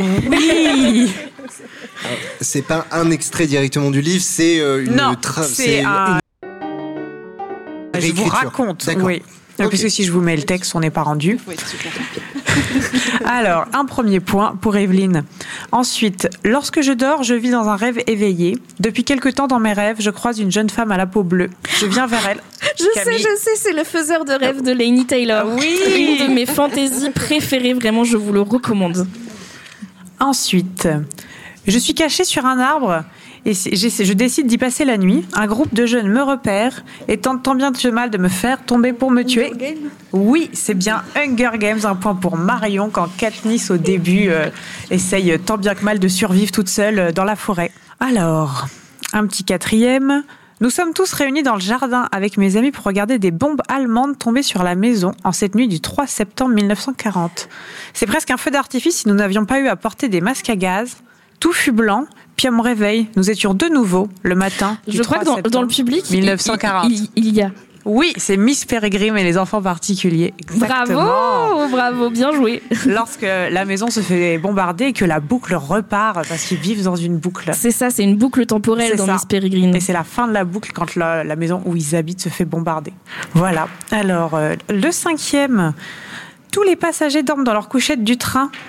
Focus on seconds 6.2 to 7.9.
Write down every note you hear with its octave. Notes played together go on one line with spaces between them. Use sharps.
G3 F#4
D#4 G4
D3
D#4
A3 F#4
F#3
G4
A3 F#4
D#4
F#3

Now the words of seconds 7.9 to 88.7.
une Je vous réécriture. raconte. D'accord. Oui. Ok. Parce que si je vous mets le texte, on n'est pas rendu. Alors, un premier point pour Evelyne. Ensuite, lorsque je dors, je vis dans un rêve éveillé. Depuis quelque temps dans mes rêves, je croise une jeune femme à la peau bleue. Je viens vers elle. Je Camille. sais, je sais, c'est le faiseur de rêve de Lainey Taylor. Oui. Une de mes fantaisies préférées, vraiment, je vous le recommande. Ensuite, je suis cachée sur un arbre et je décide d'y passer la nuit. Un groupe de jeunes me repère et tente tant bien que mal de me faire tomber pour me tuer. Oui, c'est bien Hunger Games, un point pour Marion quand Katniss au début euh, essaye tant bien que mal de survivre toute seule euh, dans la forêt. Alors, un petit quatrième. Nous sommes tous réunis dans le jardin avec mes amis pour regarder des bombes allemandes tomber sur la maison en cette nuit du 3 septembre 1940. C'est presque un feu d'artifice si nous n'avions pas eu à porter des masques à gaz. Tout fut blanc, puis à mon réveil, nous étions de nouveau le matin. du Je crois 3 que dans, le public, il- 1940. il, il- il y a Oui, c'est Miss Peregrine et les enfants particuliers. Exactement. Bravo, bravo, bien joué. Lorsque la maison se fait bombarder et que la boucle repart parce qu'ils vivent dans une boucle. C'est ça, c'est une boucle temporelle dans ça. Miss Peregrine. Et c'est la fin de la boucle quand la, la maison où ils habitent se fait bombarder. Voilà. Alors, euh, le cinquième. Tous les passagers dorment dans leur couchette du train.